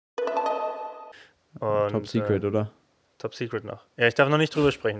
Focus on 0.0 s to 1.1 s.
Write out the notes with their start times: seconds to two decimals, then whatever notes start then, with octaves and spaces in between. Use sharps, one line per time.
0.18 B4
0.27 E5
0.37 A5
0.46 D#5